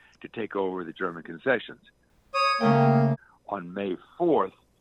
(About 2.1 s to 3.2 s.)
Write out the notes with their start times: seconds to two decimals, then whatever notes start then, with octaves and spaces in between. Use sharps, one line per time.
2.34 C#5 D#6
2.61 C#3 A3 A#3 G5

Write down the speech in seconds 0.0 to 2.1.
to take over the German concessions.